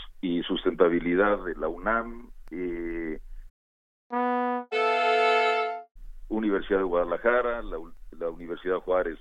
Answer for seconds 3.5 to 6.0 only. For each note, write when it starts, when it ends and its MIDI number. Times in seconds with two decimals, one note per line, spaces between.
4.13 4.59 59
4.73 5.79 59
4.73 5.79 64
4.73 5.79 69
4.73 5.81 77